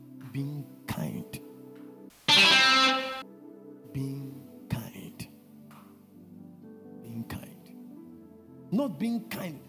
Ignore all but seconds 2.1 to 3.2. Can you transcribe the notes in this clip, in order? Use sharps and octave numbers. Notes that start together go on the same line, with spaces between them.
D4
G3
E4
C4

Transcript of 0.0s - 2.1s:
being kind.